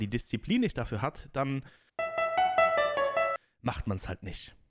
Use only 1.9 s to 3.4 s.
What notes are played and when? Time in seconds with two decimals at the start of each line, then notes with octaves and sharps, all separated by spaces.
1.99 E5
2.18 E5
2.38 F#5
2.58 E5
2.77 D5
2.97 C#5
3.17 E5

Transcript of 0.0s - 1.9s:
die Disziplin nicht dafür hat, dann